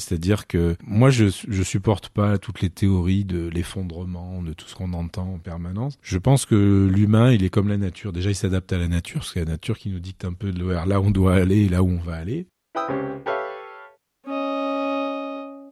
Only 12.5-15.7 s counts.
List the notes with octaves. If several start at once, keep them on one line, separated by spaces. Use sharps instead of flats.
E4 B4 G5 D#6 E6
C#2 C3 C#4 G4
G4 A4 B4 C#5 E5 F5
C#4 D#5